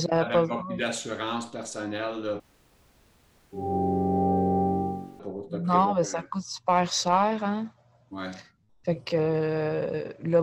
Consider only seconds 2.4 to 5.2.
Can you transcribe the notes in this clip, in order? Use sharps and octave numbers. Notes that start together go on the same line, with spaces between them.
F#1 F#2 G4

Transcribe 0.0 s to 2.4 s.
j'avais pas, pas d'assurance personnelle